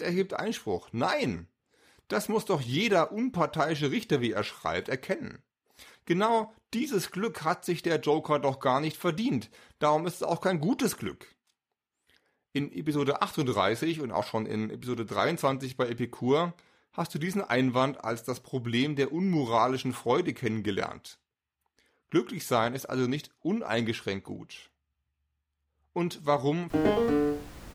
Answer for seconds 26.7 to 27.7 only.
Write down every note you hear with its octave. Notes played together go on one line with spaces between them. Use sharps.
D#3
G#3
A#3
D3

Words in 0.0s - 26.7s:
erhebt Einspruch. Nein! Das muss doch jeder unparteiische Richter, wie er schreibt, erkennen. Genau dieses Glück hat sich der Joker doch gar nicht verdient. Darum ist es auch kein gutes Glück. In Episode 38 und auch schon in Episode 23 bei Epikur hast du diesen Einwand als das Problem der unmoralischen Freude kennengelernt. Glücklich sein ist also nicht uneingeschränkt gut. Und warum